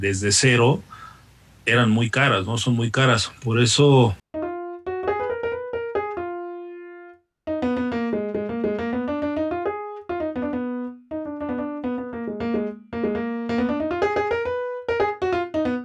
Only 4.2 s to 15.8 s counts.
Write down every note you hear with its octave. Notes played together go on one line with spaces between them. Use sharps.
D#4
F4
F#4
F#4
G#4
B4
A#4
A#4
B4
A#4
G#4
F4
D#4
B3
B3
A#3
G#3
G#3
A#3
G#3
A#3
B3
D4
D4
D#4
F4
G#4
F4
D#4
B3
D4
B3
D#4
D4
D4
B3
D4
B3
B3
A#3
G#3
A#3
G#3
A#3
G#3
A#3
A#3
B3
D4
D#4
F4
G#4
G#4
A#4
B4
A#4
G#4
F#4
F4
D#4
B3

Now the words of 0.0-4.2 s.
desde cero, eran muy caras, ¿no? Son muy caras. Por eso